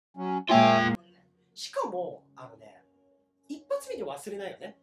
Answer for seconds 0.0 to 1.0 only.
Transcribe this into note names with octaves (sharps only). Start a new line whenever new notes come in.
F#3 C#4
A#2 G#3 A#3 F4 C#5 E5 G5 G#5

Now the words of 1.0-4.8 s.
もんね。しかもあのね一発見て忘れないよね。